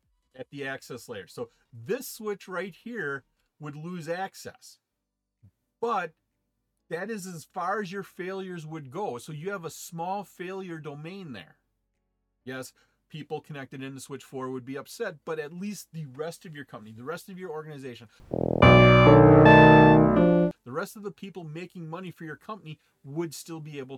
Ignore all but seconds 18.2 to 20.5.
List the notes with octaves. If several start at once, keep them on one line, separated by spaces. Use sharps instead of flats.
E1
B1 D5
D#3 D4 A4 C#5
A3 D5 A5
F3 D4